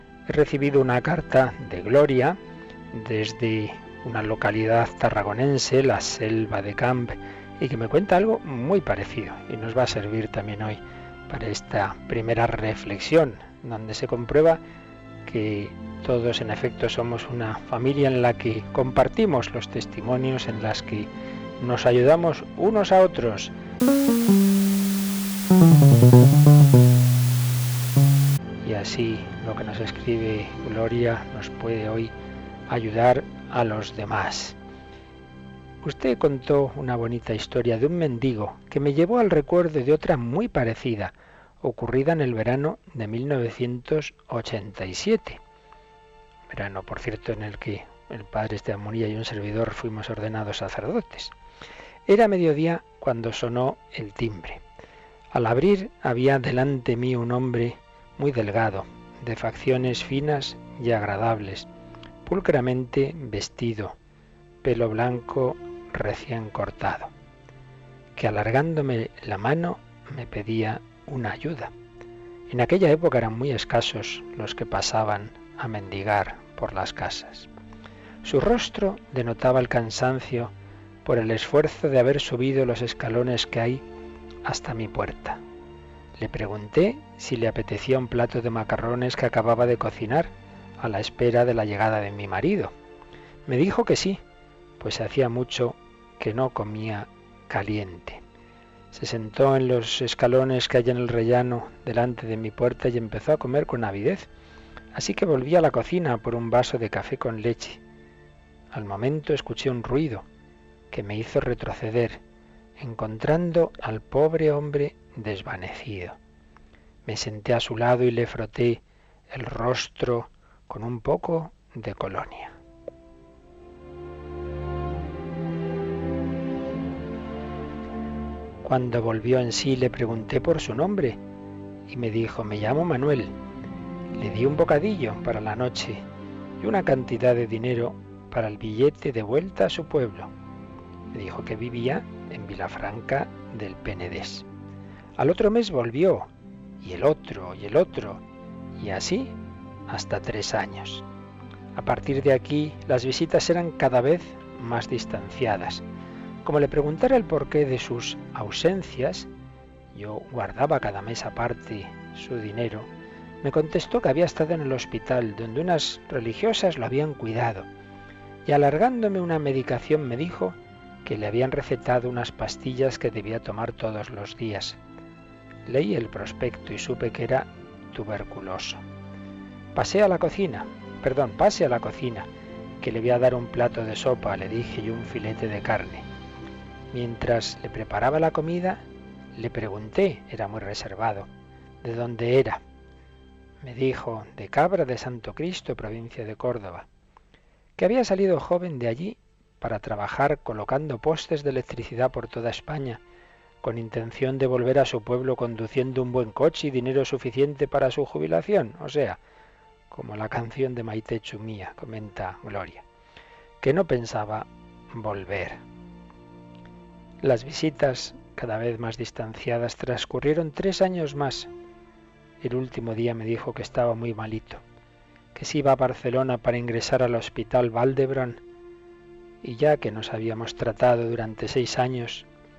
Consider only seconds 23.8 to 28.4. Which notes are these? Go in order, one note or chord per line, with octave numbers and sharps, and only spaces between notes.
B3
C#4
A#3
G3
F#3
E3
D3
C#3
A#2
B2
B2
C#3
D3
D3
C#3
B2
C#3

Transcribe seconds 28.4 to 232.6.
y así lo que nos escribe Gloria nos puede hoy ayudar a los demás. Usted contó una bonita historia de un mendigo que me llevó al recuerdo de otra muy parecida, ocurrida en el verano de 1987. Verano, por cierto, en el que el padre Esteban Munilla y un servidor fuimos ordenados sacerdotes. Era mediodía cuando sonó el timbre. Al abrir había delante mí un hombre muy delgado, de facciones finas y agradables, pulcramente vestido, pelo blanco recién cortado, que alargándome la mano me pedía una ayuda. En aquella época eran muy escasos los que pasaban a mendigar por las casas. Su rostro denotaba el cansancio por el esfuerzo de haber subido los escalones que hay hasta mi puerta. Le pregunté si le apetecía un plato de macarrones que acababa de cocinar a la espera de la llegada de mi marido. Me dijo que sí, pues hacía mucho que no comía caliente. Se sentó en los escalones que hay en el rellano delante de mi puerta y empezó a comer con avidez. Así que volví a la cocina por un vaso de café con leche. Al momento escuché un ruido que me hizo retroceder, encontrando al pobre hombre desvanecido. Me senté a su lado y le froté el rostro con un poco de colonia. Cuando volvió en sí le pregunté por su nombre y me dijo, me llamo Manuel. Le di un bocadillo para la noche y una cantidad de dinero para el billete de vuelta a su pueblo. Me dijo que vivía en Vilafranca del Penedés. Al otro mes volvió, y el otro, y el otro, y así hasta tres años. A partir de aquí las visitas eran cada vez más distanciadas. Como le preguntara el porqué de sus ausencias, yo guardaba cada mes aparte su dinero, me contestó que había estado en el hospital donde unas religiosas lo habían cuidado y alargándome una medicación me dijo que le habían recetado unas pastillas que debía tomar todos los días. Leí el prospecto y supe que era tuberculoso. Pasé a la cocina, perdón, pase a la cocina, que le voy a dar un plato de sopa, le dije, y un filete de carne. Mientras le preparaba la comida, le pregunté, era muy reservado, de dónde era. Me dijo, de Cabra de Santo Cristo, provincia de Córdoba, que había salido joven de allí para trabajar colocando postes de electricidad por toda España, con intención de volver a su pueblo conduciendo un buen coche y dinero suficiente para su jubilación, o sea, como la canción de Maite Chumía, comenta Gloria, que no pensaba volver. Las visitas, cada vez más distanciadas, transcurrieron tres años más. El último día me dijo que estaba muy malito, que se iba a Barcelona para ingresar al hospital Valdebrón, y ya que nos habíamos tratado durante seis años,